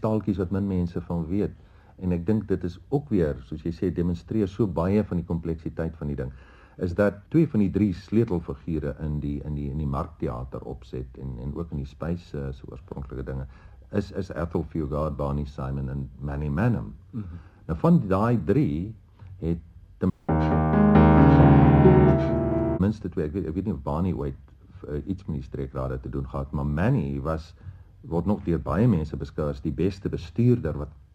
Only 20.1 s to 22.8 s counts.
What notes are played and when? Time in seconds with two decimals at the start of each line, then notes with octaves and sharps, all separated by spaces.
20.29 D#2
20.51 D#2
20.73 G#3
20.95 D#2
21.17 C#3
21.40 C#2
21.62 C#3
21.85 F#3
22.06 E4
22.28 A#2
22.51 E4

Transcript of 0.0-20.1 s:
staaltjies wat min mense van weet en ek dink dit is ook weer soos jy sê demonstreer so baie van die kompleksiteit van die ding is dat twee van die drie sleutelfigure in die in die in die markteater opset en en ook in die spys uh, so oorspronklike dinge is is Ethel Fugard, Barney Simon en Manny Manham. Mm -hmm. Nou van daai drie het ten